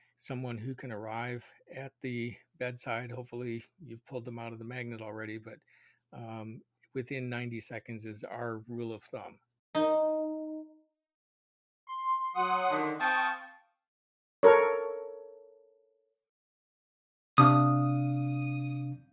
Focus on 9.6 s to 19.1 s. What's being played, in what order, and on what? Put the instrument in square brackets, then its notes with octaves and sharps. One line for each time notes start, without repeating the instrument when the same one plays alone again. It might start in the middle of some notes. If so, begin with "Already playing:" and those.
[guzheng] D#4
[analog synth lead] C6
[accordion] F#3 F#5 D#6
[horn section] D3 D#3
[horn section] C4 F5 A5 [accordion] G5 C#6 D#6
[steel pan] A4 A#4 C#5
[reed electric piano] C3 D4 F5 [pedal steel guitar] D#6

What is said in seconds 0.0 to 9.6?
someone who can arrive at the bedside. Hopefully, you've pulled them out of the magnet already, but um, within 90 seconds is our rule of thumb